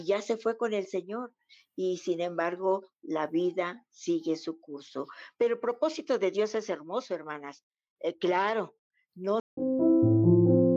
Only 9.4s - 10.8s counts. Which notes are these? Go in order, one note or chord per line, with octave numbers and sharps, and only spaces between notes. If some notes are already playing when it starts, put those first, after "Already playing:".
C4
E4
A2
F3
C4